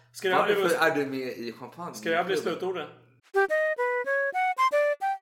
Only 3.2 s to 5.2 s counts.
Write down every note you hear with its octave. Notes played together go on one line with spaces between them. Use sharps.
G4
D#5
B4
C#5
F#5
C6
D5
G5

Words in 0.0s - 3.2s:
Ska här Varför bli, är du med i champagne? ska här bli slutorden?